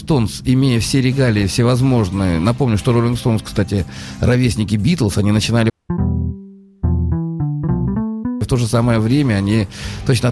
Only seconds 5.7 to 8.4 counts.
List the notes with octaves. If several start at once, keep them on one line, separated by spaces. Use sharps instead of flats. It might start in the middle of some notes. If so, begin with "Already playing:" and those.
F3
E2 B2 G3
E2 B2 F3
E3
D3
E3
C2 B2 F3
G3
A3
B3